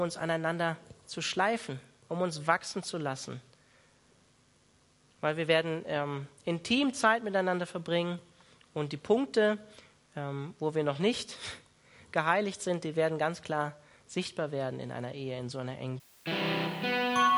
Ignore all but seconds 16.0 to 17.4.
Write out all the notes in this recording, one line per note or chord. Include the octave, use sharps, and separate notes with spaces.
E3 G3
B3
C#6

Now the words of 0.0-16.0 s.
uns aneinander zu schleifen, um uns wachsen zu lassen. Weil wir werden ähm, intim Zeit miteinander verbringen und die Punkte, ähm, wo wir noch nicht geheiligt sind, die werden ganz klar sichtbar werden in einer Ehe, in so einer engen